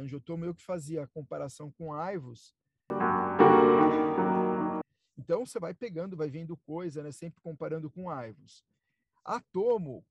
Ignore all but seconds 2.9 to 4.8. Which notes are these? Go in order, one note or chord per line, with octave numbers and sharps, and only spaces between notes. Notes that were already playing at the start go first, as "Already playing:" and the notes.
Already playing: F#2 D3 G3 A#3 F#4
F#2
D3 G3 A#3 F#4
D#3
F#3 A#3 F#4
D#3